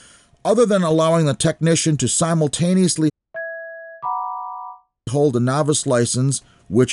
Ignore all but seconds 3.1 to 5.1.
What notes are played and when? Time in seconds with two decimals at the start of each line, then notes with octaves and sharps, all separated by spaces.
3.34 E5 G#6
4.02 F#5 A#5 B5 D6